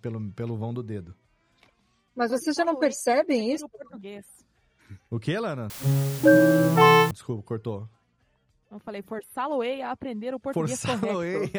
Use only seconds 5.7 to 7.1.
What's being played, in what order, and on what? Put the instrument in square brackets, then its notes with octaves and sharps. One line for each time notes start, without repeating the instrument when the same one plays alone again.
[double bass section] C#3
[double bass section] C3 E3 [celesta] D#4 C#5 G6
[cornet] A4 [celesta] F#5 C6